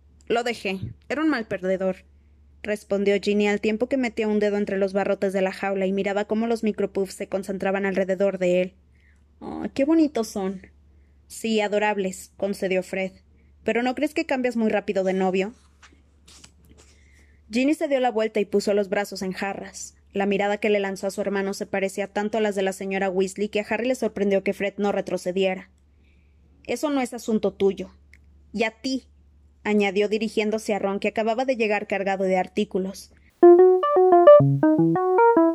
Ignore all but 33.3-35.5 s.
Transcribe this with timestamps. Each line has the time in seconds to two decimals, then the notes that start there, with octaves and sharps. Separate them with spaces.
33.43 F4
33.59 F#4
33.83 D5
33.96 F#4
34.12 F4
34.27 D5
34.40 C#3
34.63 D#4
34.78 E3
34.96 F#4
35.18 A#4
35.37 E4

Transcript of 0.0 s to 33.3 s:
Lo dejé. Era un mal perdedor. Respondió Ginny al tiempo que metía un dedo entre los barrotes de la jaula y miraba cómo los micropuffs se concentraban alrededor de él. Oh, qué bonitos son. Sí, adorables, concedió Fred. ¿Pero no crees que cambias muy rápido de novio? Ginny se dio la vuelta y puso los brazos en jarras. La mirada que le lanzó a su hermano se parecía tanto a las de la señora Weasley que a Harry le sorprendió que Fred no retrocediera. Eso no es asunto tuyo. Y a ti, añadió dirigiéndose a Ron, que acababa de llegar cargado de artículos.